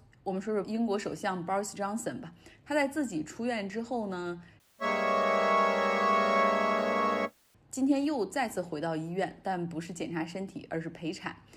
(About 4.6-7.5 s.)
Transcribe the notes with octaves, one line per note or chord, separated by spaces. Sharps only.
G2 G#3 A#3 C#5 E5 C#6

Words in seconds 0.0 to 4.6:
我们说说英国首相 Boris Johnson 吧。他在自己出院之后呢？